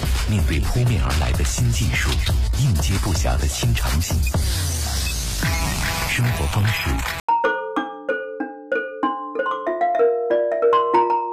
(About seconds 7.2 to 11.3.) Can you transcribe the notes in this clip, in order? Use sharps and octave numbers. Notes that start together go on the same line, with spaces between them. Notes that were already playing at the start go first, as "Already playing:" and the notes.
A#5
A4 C5 D6
D4 D6
A4 C5
D4
A4 C5
D4 C6
A4 C5
C6
D6
F4 E5
F5
A#4 E5
F4 D5
E5
A#4
C6
F4 A#5
A#5